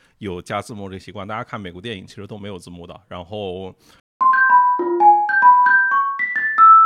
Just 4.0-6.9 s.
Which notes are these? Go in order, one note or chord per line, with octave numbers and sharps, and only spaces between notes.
C6
G6
B5
F4
G#5
G6
B5
G6
C#6
B6
A6
E6